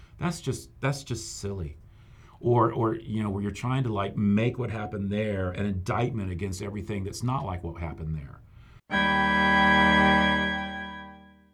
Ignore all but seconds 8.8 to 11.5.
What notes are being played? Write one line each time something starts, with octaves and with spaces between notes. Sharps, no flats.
D#2 G3 G5 B5 G#6